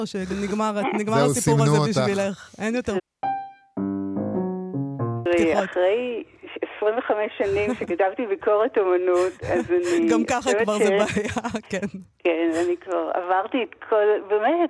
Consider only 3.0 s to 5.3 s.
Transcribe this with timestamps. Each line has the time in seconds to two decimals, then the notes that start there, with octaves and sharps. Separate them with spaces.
3.23 G5
3.77 G2
4.16 G#1
4.34 F#3
4.73 C#3
4.99 A#2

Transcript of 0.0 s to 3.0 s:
שנגמר הסיפור הזה. בשבילך? אין יותר